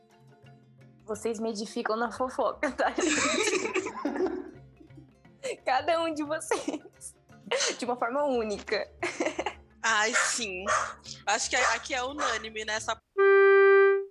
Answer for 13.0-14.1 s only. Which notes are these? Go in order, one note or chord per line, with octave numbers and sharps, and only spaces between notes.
G4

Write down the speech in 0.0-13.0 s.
Vocês me edificam na fofoca, tá? Cada um de vocês. De uma forma única. Ai, sim. Acho que aqui é unânime nessa né?